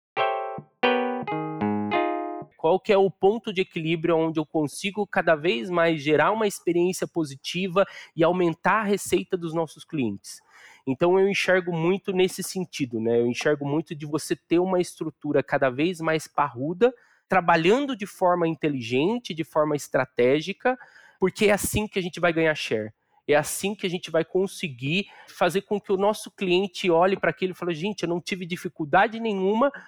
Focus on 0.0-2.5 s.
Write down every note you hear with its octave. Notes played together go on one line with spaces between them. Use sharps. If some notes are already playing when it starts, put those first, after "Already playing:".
G4 A4 C5 C#5 E5 G5
B3 G4 A#4 B4 C#5 G5
D#3 G#4
G#2
D#4 F4 G#4